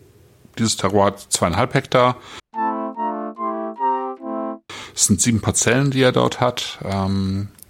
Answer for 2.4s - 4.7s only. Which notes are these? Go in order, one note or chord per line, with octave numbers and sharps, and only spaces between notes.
A3 C4 E4 A5
A3 D4 F4 A#5
A3 E4 G4 C6
C4 G4 A#5
A3 C4 E4